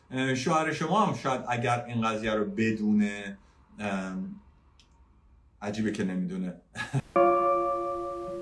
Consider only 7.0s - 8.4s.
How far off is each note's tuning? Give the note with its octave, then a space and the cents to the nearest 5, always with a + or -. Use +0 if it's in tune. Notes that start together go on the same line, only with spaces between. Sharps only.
F4 +0 C#5 +10 D6 +0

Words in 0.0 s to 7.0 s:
شوهر شما هم شاید اگر این قضیه رو بدونه عجیبه که نمی‌دونه.